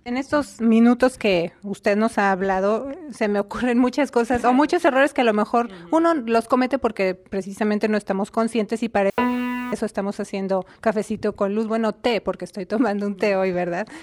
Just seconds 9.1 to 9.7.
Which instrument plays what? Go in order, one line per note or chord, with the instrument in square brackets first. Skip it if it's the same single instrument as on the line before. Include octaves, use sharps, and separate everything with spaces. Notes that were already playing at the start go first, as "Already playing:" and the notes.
[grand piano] B3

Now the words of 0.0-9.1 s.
En estos minutos que usted nos ha hablado, se me ocurren muchas cosas o muchos errores que a lo mejor uno los comete porque precisamente no estamos conscientes y para